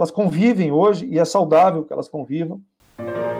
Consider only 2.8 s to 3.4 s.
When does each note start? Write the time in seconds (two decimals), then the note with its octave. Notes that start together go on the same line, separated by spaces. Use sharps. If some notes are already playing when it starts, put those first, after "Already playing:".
2.98 A#2 D5
3.07 C5
3.15 F3 A#4 D5
3.24 G#4 C5